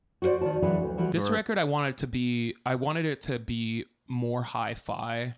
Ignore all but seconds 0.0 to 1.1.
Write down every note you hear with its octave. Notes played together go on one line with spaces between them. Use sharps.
F#4 G4 A#4 C5 D5
D#3 D5 A5
E3 F#3 G#3 D4 B4
D2
E3 F3 G3 F#4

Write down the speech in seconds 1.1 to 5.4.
This or- record, I wanted to be. I wanted it to be more hi-fi.